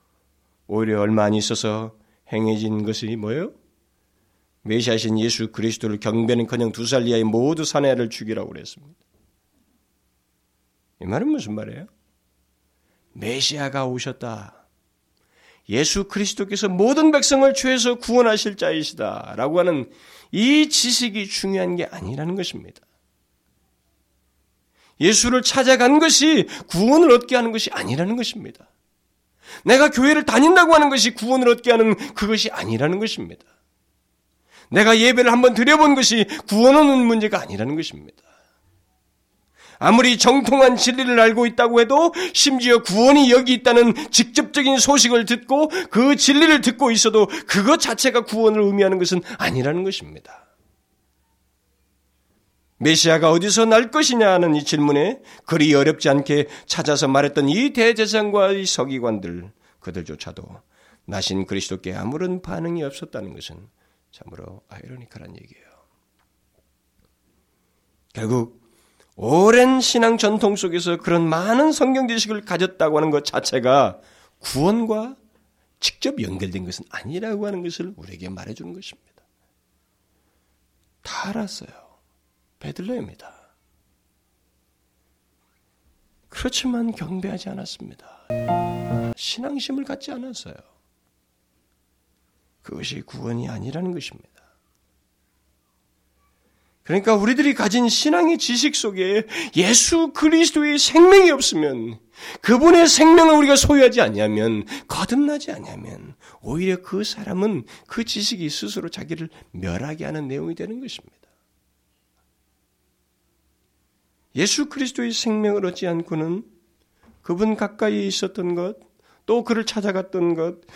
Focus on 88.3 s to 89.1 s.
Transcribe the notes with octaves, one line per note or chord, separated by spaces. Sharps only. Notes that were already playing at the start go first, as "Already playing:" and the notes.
Already playing: A#2 D#5
F3 F5
A#2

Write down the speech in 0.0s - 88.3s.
오히려 얼마 안 있어서 행해진 것이 뭐예요? 메시아신 예수 그리스도를 경배는커녕 두 살 이하의 모두 사내를 죽이라고 그랬습니다. 이 말은 무슨 말이에요? 메시아가 오셨다. 예수 그리스도께서 모든 백성을 죄에서 구원하실 자이시다. 라고 하는 이 지식이 중요한 게 아니라는 것입니다. 예수를 찾아간 것이 구원을 얻게 하는 것이 아니라는 것입니다. 내가 교회를 다닌다고 하는 것이 구원을 얻게 하는 그것이 아니라는 것입니다. 내가 예배를 한번 드려본 것이 구원 얻는 문제가 아니라는 것입니다. 아무리 정통한 진리를 알고 있다고 해도 심지어 구원이 여기 있다는 직접적인 소식을 듣고 그 진리를 듣고 있어도 그것 자체가 구원을 의미하는 것은 아니라는 것입니다. 메시아가 어디서 날 것이냐 하는 이 질문에 그리 어렵지 않게 찾아서 말했던 이 대제사장과 이 서기관들 그들조차도 나신 그리스도께 아무런 반응이 없었다는 것은 참으로 아이러니컬한 얘기예요. 결국 오랜 신앙 전통 속에서 그런 많은 성경 지식을 가졌다고 하는 것 자체가 구원과 직접 연결된 것은 아니라고 하는 것을 우리에게 말해주는 것입니다. 다 알았어요. 베들레입니다. 그렇지만 경배하지 않았습니다.